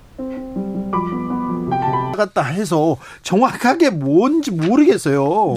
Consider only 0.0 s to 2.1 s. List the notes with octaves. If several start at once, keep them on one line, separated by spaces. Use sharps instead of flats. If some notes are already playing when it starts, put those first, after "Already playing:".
C4
C4
G3
G3
F2 B5 D6
B3
B3
F2
C3 G5
C3 A5
B5